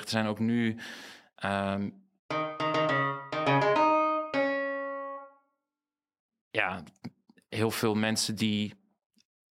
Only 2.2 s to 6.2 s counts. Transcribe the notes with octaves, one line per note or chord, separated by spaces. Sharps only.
D#3
D#3
D#3
C#3
D#3
C#3
G#3
D#4
C#4